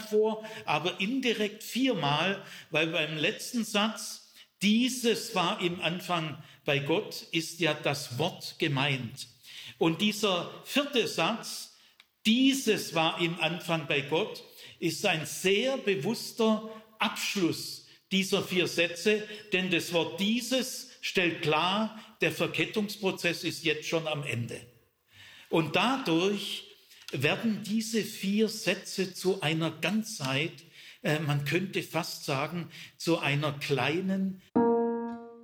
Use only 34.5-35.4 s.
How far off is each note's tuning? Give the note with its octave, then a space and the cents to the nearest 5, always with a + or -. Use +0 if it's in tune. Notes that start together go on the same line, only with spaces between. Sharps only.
A#3 +0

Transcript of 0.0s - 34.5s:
vor, aber indirekt viermal, weil beim letzten Satz, dieses war im Anfang bei Gott, ist ja das Wort gemeint. Und dieser vierte Satz, dieses war im Anfang bei Gott, ist ein sehr bewusster Abschluss dieser vier Sätze, denn das Wort dieses stellt klar, der Verkettungsprozess ist jetzt schon am Ende. Und dadurch werden diese vier Sätze zu einer Ganzheit, äh, man könnte fast sagen, zu einer kleinen